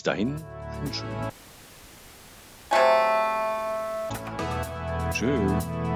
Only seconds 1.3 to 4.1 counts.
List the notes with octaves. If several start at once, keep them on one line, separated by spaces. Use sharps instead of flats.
C3 F#3 A3 G#5